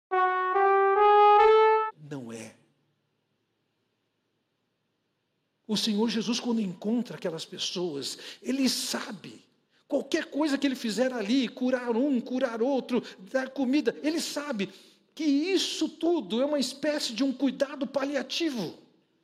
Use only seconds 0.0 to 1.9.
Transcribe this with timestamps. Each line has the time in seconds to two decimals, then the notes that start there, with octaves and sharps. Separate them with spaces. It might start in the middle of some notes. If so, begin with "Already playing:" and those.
0.12 F#4
0.54 G4
0.96 G#4
1.38 A4